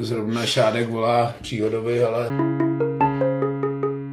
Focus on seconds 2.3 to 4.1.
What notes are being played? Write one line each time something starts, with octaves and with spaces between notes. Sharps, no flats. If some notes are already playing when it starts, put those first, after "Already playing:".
Already playing: C#3
E4
E4
A#4
C#3 A5
C5
G#4
G#4
G#4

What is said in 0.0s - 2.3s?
zrovna Šádek volá příhodovi, ale